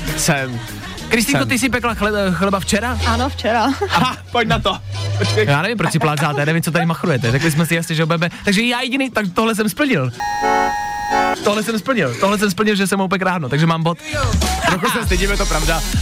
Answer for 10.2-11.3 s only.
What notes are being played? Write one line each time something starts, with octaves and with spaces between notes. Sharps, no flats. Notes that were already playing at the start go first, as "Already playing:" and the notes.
Already playing: G#5 A#5
A3 C#4 F#4 A4
A3 C#4 F#4 A4 G5 A5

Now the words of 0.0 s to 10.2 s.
Jsem, jsem. Kristýnko, ty jsi pekla chleba, chleba včera? Ano, včera. Aha, pojď na to. Počkej. Já nevím, proč si plácáte, nevím, co tady machrujete. Řekli jsme si jasně, že ho budeme. Takže já jediný, tak tohle jsem splnil.